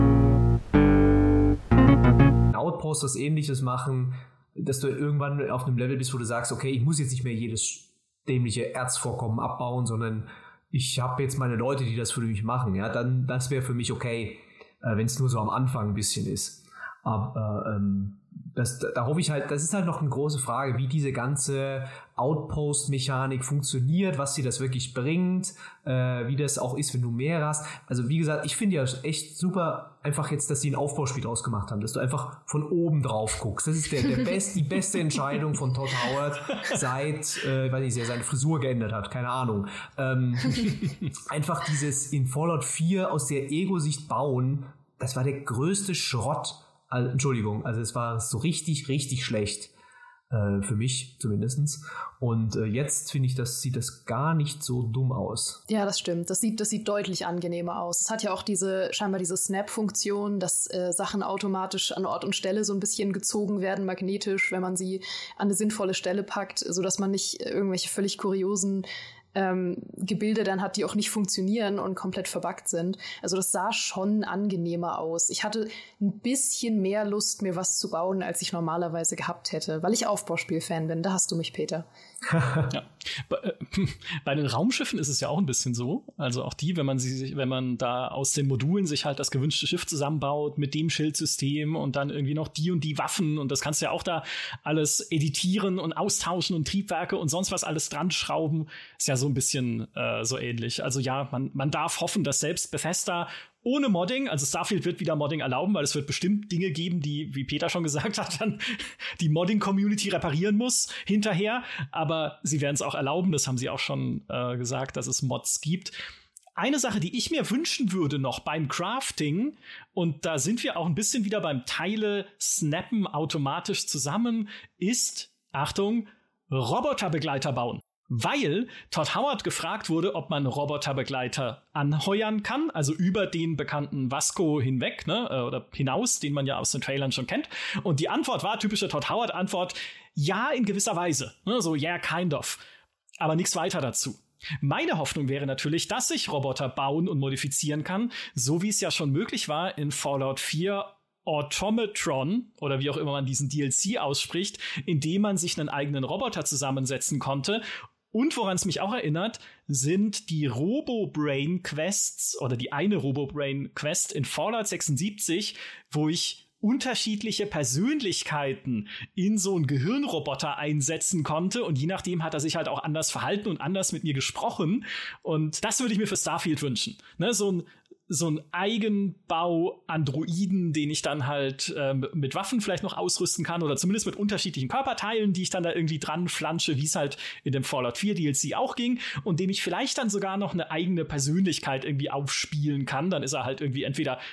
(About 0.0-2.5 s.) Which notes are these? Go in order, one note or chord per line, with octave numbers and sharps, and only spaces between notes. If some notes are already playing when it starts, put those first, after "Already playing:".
Already playing: A#1 A#2 C#3 C#4
G1 G2 D3
A#1 A#2
C4
C#3 C#4
B2 B3
C#3 C#4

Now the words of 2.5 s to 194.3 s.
Outposts was ähnliches machen, dass du irgendwann auf einem Level bist, wo du sagst, okay, ich muss jetzt nicht mehr jedes dämliche Erzvorkommen abbauen, sondern ich habe jetzt meine Leute, die das für mich machen. Ja, dann das wäre für mich okay, äh, wenn es nur so am Anfang ein bisschen ist. Aber ähm, das, da hoffe ich halt, das ist halt noch eine große Frage, wie diese ganze Outpost-Mechanik funktioniert, was sie das wirklich bringt, äh, wie das auch ist, wenn du mehr hast. Also wie gesagt, ich finde ja echt super einfach jetzt, dass sie ein Aufbauspiel draus gemacht haben, dass du einfach von oben drauf guckst. Das ist der, der best, die beste Entscheidung von Todd Howard seit, äh, weiß nicht, er seine Frisur geändert hat, keine Ahnung. Ähm, einfach dieses in Fallout 4 aus der Ego-Sicht bauen, das war der größte Schrott, also, Entschuldigung, also es war so richtig, richtig schlecht. Äh, für mich zumindestens. Und äh, jetzt finde ich, das sieht das gar nicht so dumm aus. Ja, das stimmt. Das sieht, das sieht deutlich angenehmer aus. Es hat ja auch diese, scheinbar diese Snap-Funktion, dass äh, Sachen automatisch an Ort und Stelle so ein bisschen gezogen werden, magnetisch, wenn man sie an eine sinnvolle Stelle packt, so dass man nicht irgendwelche völlig kuriosen ähm, Gebilde dann hat, die auch nicht funktionieren und komplett verbuggt sind. Also das sah schon angenehmer aus. Ich hatte ein bisschen mehr Lust, mir was zu bauen, als ich normalerweise gehabt hätte, weil ich Aufbauspielfan bin. Da hast du mich, Peter. Ja. Bei, äh, bei den Raumschiffen ist es ja auch ein bisschen so. Also auch die, wenn man sie, wenn man da aus den Modulen sich halt das gewünschte Schiff zusammenbaut mit dem Schildsystem und dann irgendwie noch die und die Waffen und das kannst du ja auch da alles editieren und austauschen und Triebwerke und sonst was alles dran schrauben, ist ja so ein bisschen äh, so ähnlich. Also ja, man, man darf hoffen, dass selbst Bethesda ohne Modding, also Starfield wird wieder Modding erlauben, weil es wird bestimmt Dinge geben, die, wie Peter schon gesagt hat, dann die Modding-Community reparieren muss hinterher. Aber sie werden es auch erlauben, das haben sie auch schon äh, gesagt, dass es Mods gibt. Eine Sache, die ich mir wünschen würde noch beim Crafting, und da sind wir auch ein bisschen wieder beim Teile snappen automatisch zusammen, ist, Achtung, Roboterbegleiter bauen weil Todd Howard gefragt wurde, ob man Roboterbegleiter anheuern kann, also über den bekannten Vasco hinweg, ne, äh, oder hinaus, den man ja aus den Trailern schon kennt. Und die Antwort war, typische Todd Howard-Antwort, ja, in gewisser Weise. Ne, so, yeah, kind of. Aber nichts weiter dazu. Meine Hoffnung wäre natürlich, dass ich Roboter bauen und modifizieren kann, so wie es ja schon möglich war in Fallout 4 Automatron oder wie auch immer man diesen DLC ausspricht, indem man sich einen eigenen Roboter zusammensetzen konnte und woran es mich auch erinnert, sind die Robo-Brain Quests oder die eine Robo-Brain Quest in Fallout 76, wo ich unterschiedliche Persönlichkeiten in so einen Gehirnroboter einsetzen konnte und je nachdem hat er sich halt auch anders verhalten und anders mit mir gesprochen und das würde ich mir für Starfield wünschen. Ne, so ein so ein Eigenbau-Androiden, den ich dann halt äh, mit Waffen vielleicht noch ausrüsten kann oder zumindest mit unterschiedlichen Körperteilen, die ich dann da irgendwie dran flansche, wie es halt in dem Fallout 4 DLC auch ging und dem ich vielleicht dann sogar noch eine eigene Persönlichkeit irgendwie aufspielen kann. Dann ist er halt irgendwie entweder